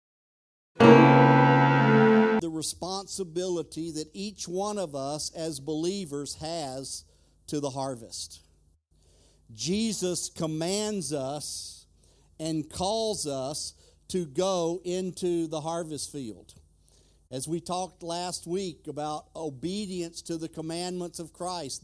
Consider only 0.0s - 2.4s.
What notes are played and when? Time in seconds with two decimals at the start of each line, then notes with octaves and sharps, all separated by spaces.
0.80 F2 C#3 A#3 E4 B4
1.79 A3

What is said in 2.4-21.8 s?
the responsibility that each one of us as believers has to the harvest. Jesus commands us and calls us to go into the harvest field. As we talked last week about obedience to the commandments of Christ,